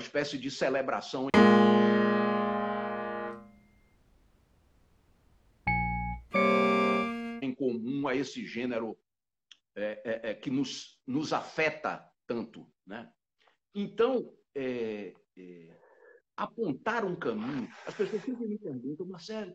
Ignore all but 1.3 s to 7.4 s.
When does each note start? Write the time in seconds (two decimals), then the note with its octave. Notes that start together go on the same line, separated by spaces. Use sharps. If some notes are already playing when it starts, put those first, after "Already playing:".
1.34 A#2 G#3
5.67 A#1 G#5 C#7
6.34 G#2 C3 G3 A#3 C#5 D6 C#7